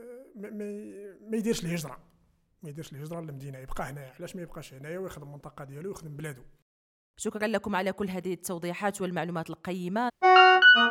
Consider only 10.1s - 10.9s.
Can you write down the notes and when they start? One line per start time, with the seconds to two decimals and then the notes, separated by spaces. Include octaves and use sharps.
10.23 F#4 F#5
10.36 F6
10.62 F#6
10.76 A#3 D#6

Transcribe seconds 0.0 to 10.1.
ما, ما يديرش الهجرة. ما يديرش الهجرة للمدينة. يبقى هنايا. علاش ما يبقاش هنايا ويخدم المنطقة ديالو ويخدم بلادو شكرا لكم على كل هذه التوضيحات والمعلومات القيمة.